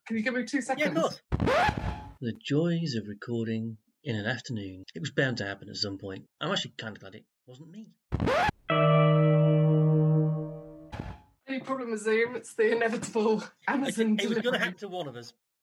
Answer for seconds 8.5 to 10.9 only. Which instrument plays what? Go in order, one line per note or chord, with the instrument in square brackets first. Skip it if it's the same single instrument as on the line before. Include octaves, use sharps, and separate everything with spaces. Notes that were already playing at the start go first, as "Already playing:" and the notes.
[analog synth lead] D#3 [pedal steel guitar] D5 E5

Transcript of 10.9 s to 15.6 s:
Any problem with Zoom? It's the inevitable Amazon it was going to happen to one of us.